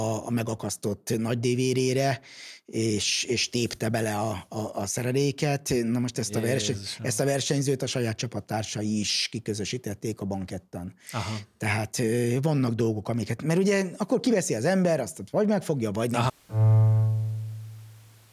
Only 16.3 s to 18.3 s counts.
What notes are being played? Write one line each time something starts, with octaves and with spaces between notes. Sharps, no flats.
A2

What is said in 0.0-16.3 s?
a megakasztott nagy dévérére, és, és tépte bele a, a, a szereléket. Na most ezt a, verseny, ezt a versenyzőt a saját csapattársai is kiközösítették a banketten. Aha. Tehát vannak dolgok, amiket, mert ugye akkor kiveszi az ember, azt vagy megfogja, vagy nem aha,